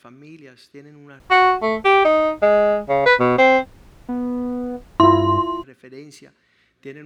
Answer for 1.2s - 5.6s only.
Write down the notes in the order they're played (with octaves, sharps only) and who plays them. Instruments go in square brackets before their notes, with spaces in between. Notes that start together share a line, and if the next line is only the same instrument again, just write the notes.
[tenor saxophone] F#4
A3
G4
D#4
G#3
C#3
B4
B2
C4
[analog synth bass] B3
[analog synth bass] G2 [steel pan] E4 F4 [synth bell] C6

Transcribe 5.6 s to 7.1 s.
referencia, tienen